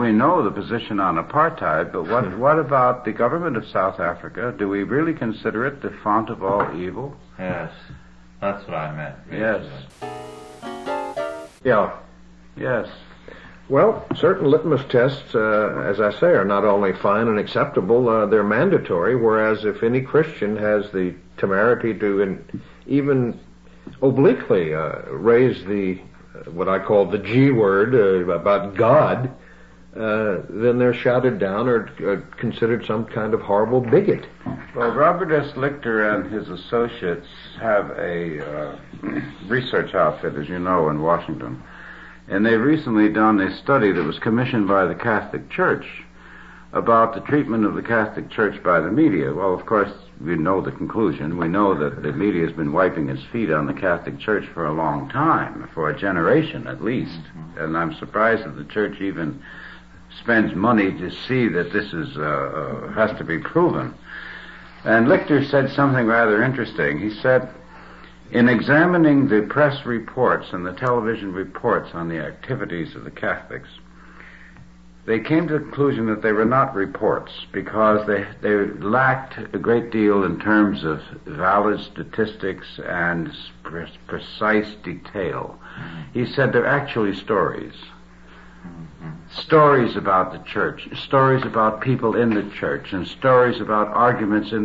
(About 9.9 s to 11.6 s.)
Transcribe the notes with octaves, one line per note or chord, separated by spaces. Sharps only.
B2 D#4 G#4 A4 F#5
A#3 C#4 F#4
C#4 F#4 G#4 C5 D5 A5
D#4 G4 A#4 D5 E5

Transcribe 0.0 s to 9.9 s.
We know the position on apartheid, but what what about the government of South Africa? Do we really consider it the font of all evil? Yes, that's what I meant. Yes.